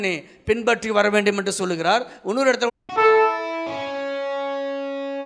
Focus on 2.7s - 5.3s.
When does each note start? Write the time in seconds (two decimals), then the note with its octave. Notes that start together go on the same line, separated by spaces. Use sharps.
2.89 F#4
2.97 E4 A4
3.67 C#4